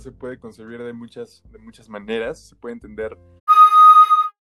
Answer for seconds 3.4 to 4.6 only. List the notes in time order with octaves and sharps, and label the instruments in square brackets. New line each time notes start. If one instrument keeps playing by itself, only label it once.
[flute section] D#6